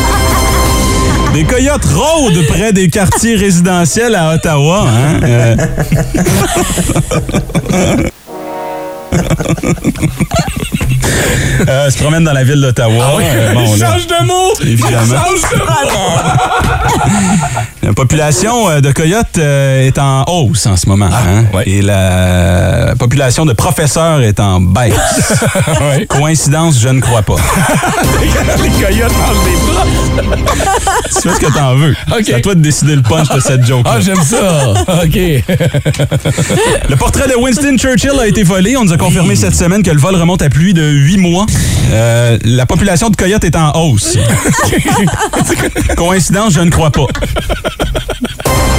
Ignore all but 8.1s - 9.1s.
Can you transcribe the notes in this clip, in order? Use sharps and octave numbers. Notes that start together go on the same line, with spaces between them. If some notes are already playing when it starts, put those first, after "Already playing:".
D#3 F#3 A#3